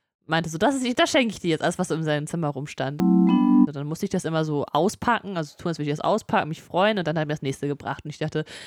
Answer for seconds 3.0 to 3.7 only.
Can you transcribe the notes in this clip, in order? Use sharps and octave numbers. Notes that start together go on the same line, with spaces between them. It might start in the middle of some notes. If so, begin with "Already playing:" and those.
Already playing: F#3 A3 C4 E4
G3 B3 D4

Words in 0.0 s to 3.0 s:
meinte so, das, ist, das schenke ich dir jetzt, alles, was in seinem Zimmer rumstand.